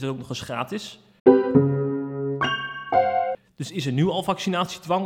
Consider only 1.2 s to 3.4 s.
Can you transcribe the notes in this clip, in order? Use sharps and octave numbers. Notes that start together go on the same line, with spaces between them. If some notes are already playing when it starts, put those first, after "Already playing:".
C4 G4 B4
C#3
C#6 G6 F7
C5 F5 F#5